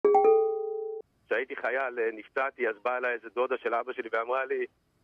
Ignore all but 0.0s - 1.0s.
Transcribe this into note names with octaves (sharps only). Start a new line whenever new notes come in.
G#4
G5
A4